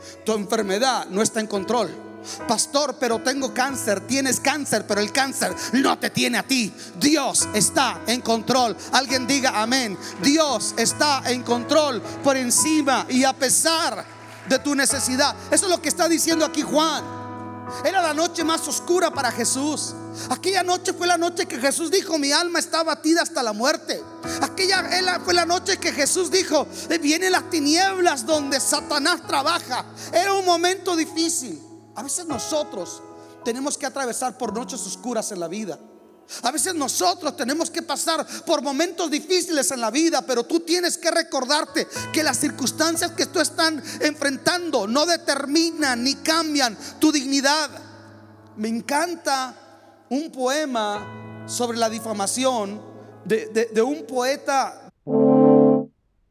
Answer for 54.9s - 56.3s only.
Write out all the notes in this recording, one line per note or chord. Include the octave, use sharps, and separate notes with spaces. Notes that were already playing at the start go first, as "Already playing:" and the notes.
D3 A3 C4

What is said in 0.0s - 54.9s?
Tu enfermedad no está en control. Pastor, pero tengo cáncer. Tienes cáncer, pero el cáncer no te tiene a ti. Dios está en control. Alguien diga amén. Dios está en control por encima y a pesar de tu necesidad. Eso es lo que está diciendo aquí Juan. Era la noche más oscura para Jesús. Aquella noche fue la noche que Jesús dijo, mi alma está batida hasta la muerte. Aquella fue la noche que Jesús dijo, eh, vienen las tinieblas donde Satanás trabaja. Era un momento difícil. A veces nosotros tenemos que atravesar por noches oscuras en la vida. A veces nosotros tenemos que pasar por momentos difíciles en la vida, pero tú tienes que recordarte que las circunstancias que tú están enfrentando no determinan ni cambian tu dignidad. Me encanta un poema sobre la difamación de, un poeta